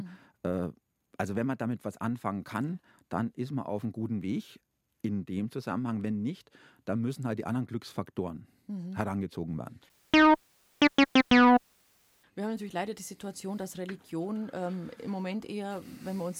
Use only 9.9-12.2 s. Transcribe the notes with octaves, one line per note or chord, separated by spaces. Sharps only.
D#4
D4
C#4
C4
B3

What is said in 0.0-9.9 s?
Mhm. Äh, also wenn man damit was anfangen kann, dann ist man auf einem guten Weg in dem Zusammenhang. Wenn nicht, dann müssen halt die anderen Glücksfaktoren mhm. herangezogen werden.